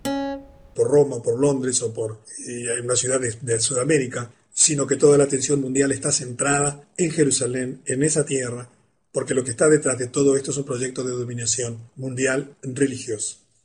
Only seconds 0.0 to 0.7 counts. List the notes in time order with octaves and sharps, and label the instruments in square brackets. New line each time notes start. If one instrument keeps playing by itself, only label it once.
[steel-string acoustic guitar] C#4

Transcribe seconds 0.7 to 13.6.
por Roma, o por Londres, o por eh, una ciudad de Sudamérica, sino que toda la atención mundial está centrada en Jerusalén, en esa tierra, porque lo que está detrás de todo esto es un proyecto de dominación mundial religioso.